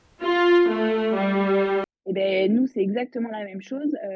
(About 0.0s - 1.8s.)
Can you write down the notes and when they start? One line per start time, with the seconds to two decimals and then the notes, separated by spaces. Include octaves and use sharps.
0.23 F4
0.69 A3
1.15 G3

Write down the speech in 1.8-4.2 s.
Et eh ben nous, c'est exactement la même chose.